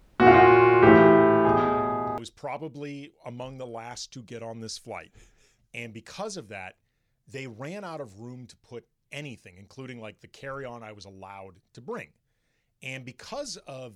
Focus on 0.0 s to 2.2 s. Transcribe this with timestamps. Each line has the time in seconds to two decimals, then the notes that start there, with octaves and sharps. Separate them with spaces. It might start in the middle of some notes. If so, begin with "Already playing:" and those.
0.20 A#2 F#4
0.27 F4
0.34 F#4
0.82 A2 E3 G4
1.45 B2 G#4